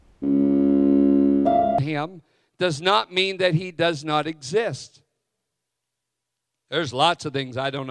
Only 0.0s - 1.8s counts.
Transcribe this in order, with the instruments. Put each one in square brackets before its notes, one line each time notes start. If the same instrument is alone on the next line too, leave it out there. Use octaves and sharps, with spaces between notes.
[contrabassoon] C#2
[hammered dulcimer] E5 F5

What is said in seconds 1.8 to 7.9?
him, does not mean that he does not exist. There's lots of things I don't